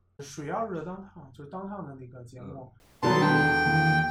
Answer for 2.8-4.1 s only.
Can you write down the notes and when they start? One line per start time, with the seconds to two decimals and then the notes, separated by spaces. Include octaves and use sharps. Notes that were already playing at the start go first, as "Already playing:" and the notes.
3.03 B2 D#3 F#3 G3 B3 A4 A5 C6
3.22 E1 D3 G5
3.66 D#3 E3 A#3